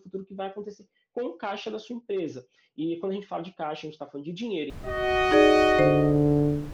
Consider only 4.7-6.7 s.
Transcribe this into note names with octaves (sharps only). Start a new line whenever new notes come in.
F#4 D#5
D#4 G#4 D5
D3 C5